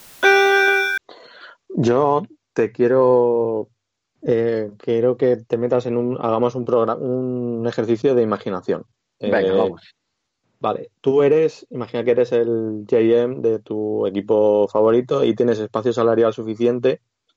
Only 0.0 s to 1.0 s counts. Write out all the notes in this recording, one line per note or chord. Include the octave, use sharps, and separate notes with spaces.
G4 F#6 G6 D7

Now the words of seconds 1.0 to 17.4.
Yo te quiero eh, quiero que te metas en un, hagamos un programa, un ejercicio de imaginación. Venga, eh, vamos. Vale, tú eres, imagina que eres el JM de tu equipo favorito y tienes espacio salarial suficiente